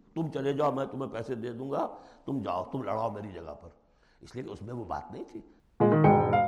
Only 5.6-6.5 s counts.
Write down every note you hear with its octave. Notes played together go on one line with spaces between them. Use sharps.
A#2 G#3
D#3
E1 G#2 G#3 G5 C#7
F5